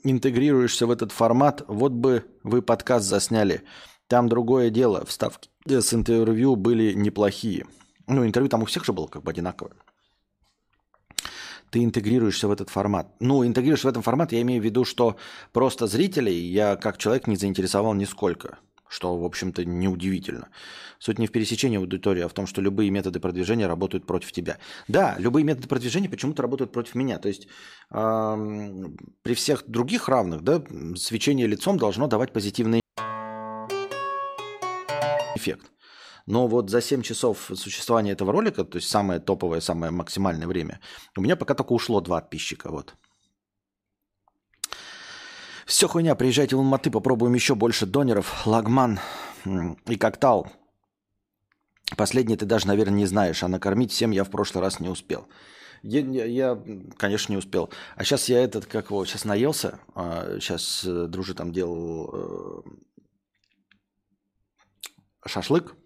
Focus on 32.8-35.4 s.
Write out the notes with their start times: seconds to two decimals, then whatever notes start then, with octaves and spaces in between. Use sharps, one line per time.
32.98 A2
33.70 G4
33.91 C#5
34.38 G#4
34.62 F#4
34.89 D3
35.02 D3
35.19 A#5